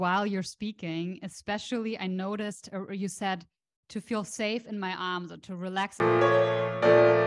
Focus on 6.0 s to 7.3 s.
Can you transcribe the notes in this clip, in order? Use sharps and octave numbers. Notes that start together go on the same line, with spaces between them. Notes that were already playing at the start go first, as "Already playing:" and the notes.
Already playing: A#2 F3 A3
C#5
A#2 F3 A3 D5